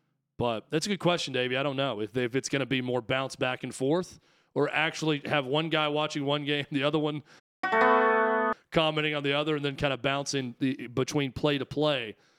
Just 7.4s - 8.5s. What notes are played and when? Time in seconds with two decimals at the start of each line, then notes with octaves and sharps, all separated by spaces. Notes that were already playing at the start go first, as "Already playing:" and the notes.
7.63 F#4
7.72 A3
7.81 B3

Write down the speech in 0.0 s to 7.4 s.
But that's a good question, Davey. I don't know if, if it's going to be more bounce back and forth or actually have one guy watching one game, the other one